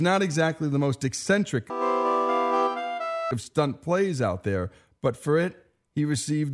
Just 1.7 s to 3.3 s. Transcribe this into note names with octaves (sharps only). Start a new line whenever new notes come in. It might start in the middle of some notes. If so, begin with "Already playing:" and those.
Already playing: B3 E4 G4
C5
D5
F5
G5
F5
E5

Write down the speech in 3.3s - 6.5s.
of stunt plays out there, but for it, he received